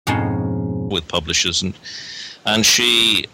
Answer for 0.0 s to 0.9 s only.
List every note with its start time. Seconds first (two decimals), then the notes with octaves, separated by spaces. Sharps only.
0.07 F2 G#2 B2 F3 G#3 C#4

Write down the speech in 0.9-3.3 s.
with publishers. And and she